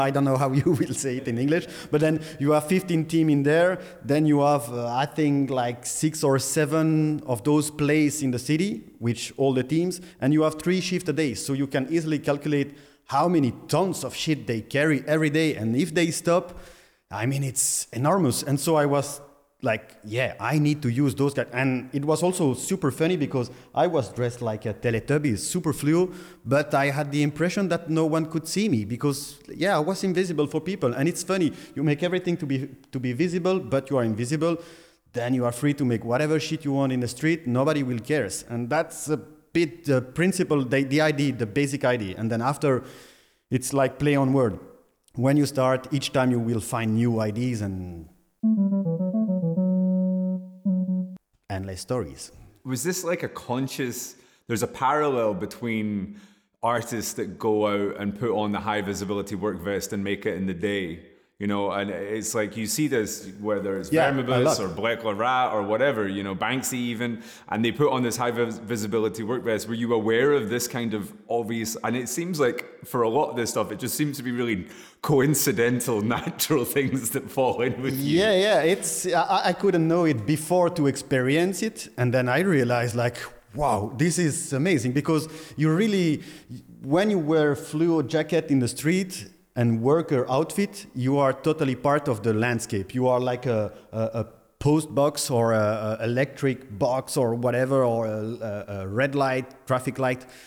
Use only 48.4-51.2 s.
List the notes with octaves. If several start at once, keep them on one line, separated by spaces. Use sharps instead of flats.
A3
G3
G3
E3
F#3
A3
F#3
E3
F#3
G3
F#3
F#3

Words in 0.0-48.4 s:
I don't know how you will say it in English, but then you have 15 team in there. Then you have, uh, I think, like six or seven of those places in the city, which all the teams, and you have three shift a day, so you can easily calculate how many tons of shit they carry every day, and if they stop I mean, it's enormous. And so I was like, yeah, I need to use those guys. And it was also super funny because I was dressed like a Teletubby, super fluo, but I had the impression that no one could see me because, yeah, I was invisible for people. And it's funny, you make everything to be, to be visible, but you are invisible. Then you are free to make whatever shit you want in the street. Nobody will cares. And that's a bit the principle, the, the idea, the basic idea. And then after, it's like play on word when you start, each time you will find new ideas and